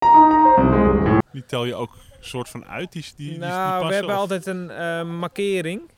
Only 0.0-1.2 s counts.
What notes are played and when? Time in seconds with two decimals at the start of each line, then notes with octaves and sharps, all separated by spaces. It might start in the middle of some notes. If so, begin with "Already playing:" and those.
0.02 A#5
0.14 D#4
0.31 A#5
0.45 C5
0.57 C2
0.73 G#3
0.86 D#1
1.06 A2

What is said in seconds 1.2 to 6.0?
Die tel je ook soort van uit? Die, die, die, nou, passen, we hebben of? altijd een uh, markering.